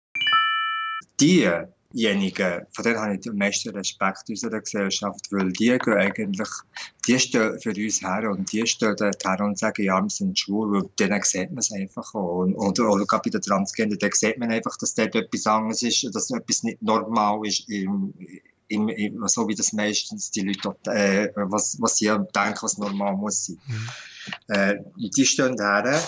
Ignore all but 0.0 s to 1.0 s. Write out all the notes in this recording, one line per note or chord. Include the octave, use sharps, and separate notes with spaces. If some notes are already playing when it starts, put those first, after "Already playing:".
D7
F#7
A6
E6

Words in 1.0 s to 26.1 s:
die diejenigen, von denen habe ich den meisten Respekt in unserer Gesellschaft, weil die gehen eigentlich, die stehen für uns her und die stehen dort her und sagen, ja, wir sind schwul, weil denen sieht man es einfach auch. Und, oder, oder gerade bei den Transgender, da sieht man einfach, dass dort etwas anderes ist, dass etwas nicht normal ist im, im, im, so wie das meistens die Leute, äh, was, was sie denken, was normal muss sein. Mhm. Äh, die stehen da